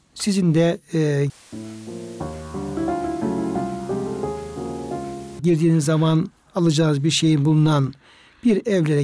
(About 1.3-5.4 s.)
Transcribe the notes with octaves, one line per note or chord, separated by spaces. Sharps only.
A2 E4
F3 A#3
D#2
D3 G3
E4
D2 F4
E4
C#3 F#3 A3
E4
C2 F4
C3 F3 G#3 G4
A4
D#2 G#4
C#3 F3 A#3 F#4
C#2 F4